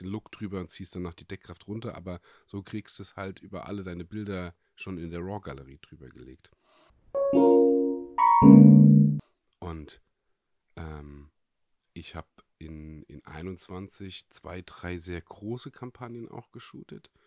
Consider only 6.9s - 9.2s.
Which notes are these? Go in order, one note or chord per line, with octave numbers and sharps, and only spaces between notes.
C#5
C#4 F4 A#4
A#5 B5 C#6
D3 G#3 A#3 B3 C#4